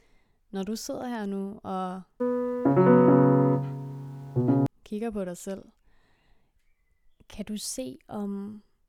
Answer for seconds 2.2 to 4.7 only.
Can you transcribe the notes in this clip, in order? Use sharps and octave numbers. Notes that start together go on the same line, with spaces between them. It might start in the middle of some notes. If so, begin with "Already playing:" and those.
Already playing: B3
C#3
F#3
B3
C#3
B2
C#3